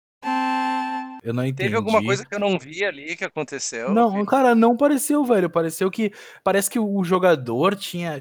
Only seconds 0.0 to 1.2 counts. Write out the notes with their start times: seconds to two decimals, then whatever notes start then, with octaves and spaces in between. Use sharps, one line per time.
0.23 C4 A5